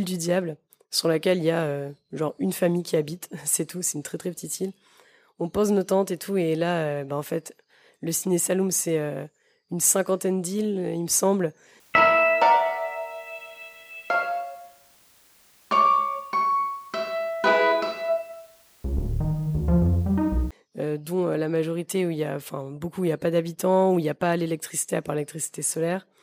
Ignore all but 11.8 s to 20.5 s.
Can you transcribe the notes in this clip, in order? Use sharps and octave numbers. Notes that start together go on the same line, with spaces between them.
A#3 E4 A#4 E5
A#4 D5 F#5
C#5 F5
C#5 D6
C#6
E5
E4 G#4 B4
E5
C#2
D1
D#3
D2
F3
F2
G3
D#4
B1